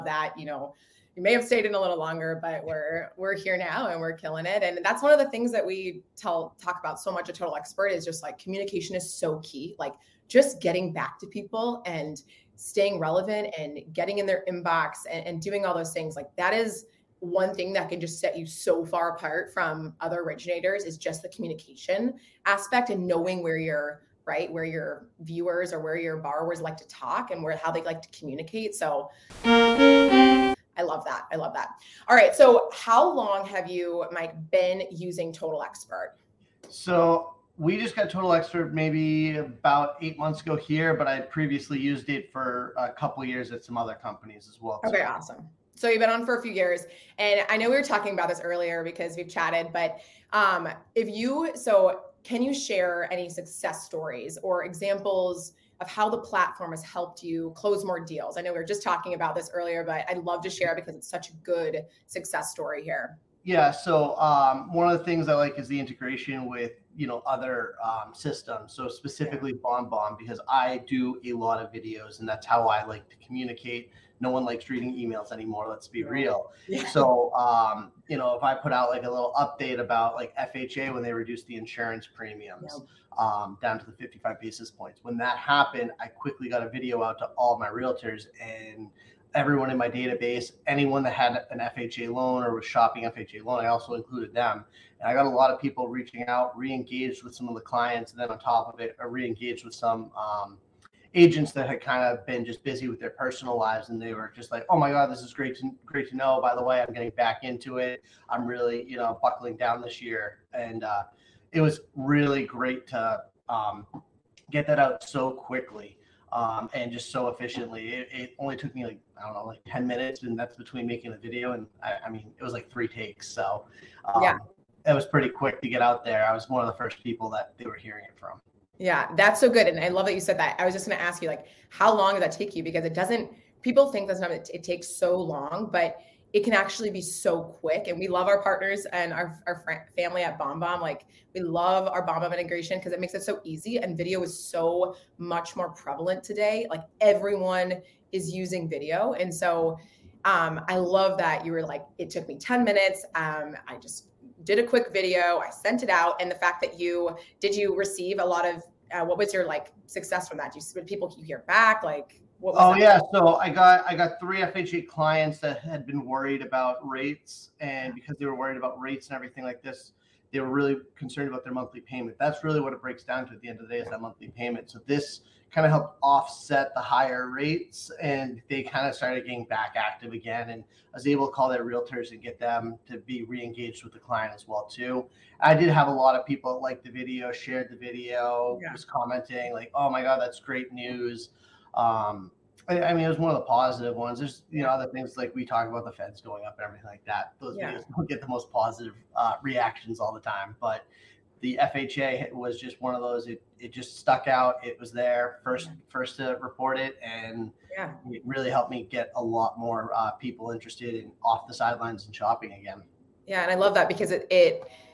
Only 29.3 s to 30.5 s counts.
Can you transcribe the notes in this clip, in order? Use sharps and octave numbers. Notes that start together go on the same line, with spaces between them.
A#3 A#4
C#4 A#4
C4 G4